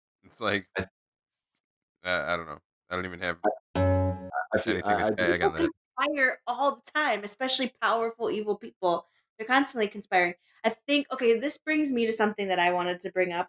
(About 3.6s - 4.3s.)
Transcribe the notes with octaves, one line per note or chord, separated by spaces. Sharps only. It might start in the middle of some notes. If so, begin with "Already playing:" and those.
F#2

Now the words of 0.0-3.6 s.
It's like uh, I don't know. I don't even have